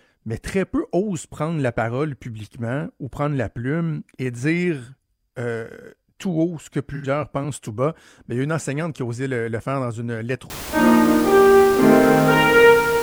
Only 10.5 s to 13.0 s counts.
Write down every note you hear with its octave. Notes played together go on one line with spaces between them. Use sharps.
F3 A#3 D4 D#4
G4
D#3 A3 C4
A#4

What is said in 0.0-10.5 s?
Mais très peu osent prendre la parole publiquement ou prendre la plume et dire euh, tout haut ce que plusieurs pensent tout bas. Mais il y a une enseignante qui a osé le, le faire dans une lettre